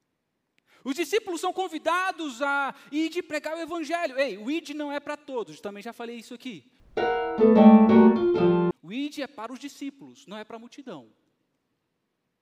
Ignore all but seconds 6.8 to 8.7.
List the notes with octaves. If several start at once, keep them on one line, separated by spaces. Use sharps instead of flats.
E4 A#4 F5 F#5
A3 B3 A4
G#3 A3 E4 C5 D5 G5
G3 A3 A#3 F#4
F4
F3 G3 F4 A4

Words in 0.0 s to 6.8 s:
Os discípulos são convidados a ir de pregar o evangelho. Ei, o id não é para todos, também já falei isso aqui.